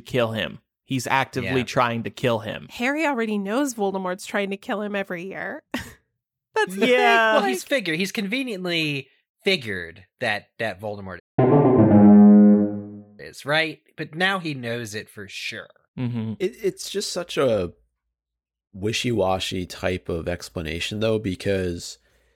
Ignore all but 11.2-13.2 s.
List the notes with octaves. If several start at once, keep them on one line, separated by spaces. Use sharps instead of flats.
C3
D3
C3
A2
G#2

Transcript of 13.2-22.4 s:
is right, but now he knows it for sure. Mm-hmm. It, it's just such a wishy-washy type of explanation, though, because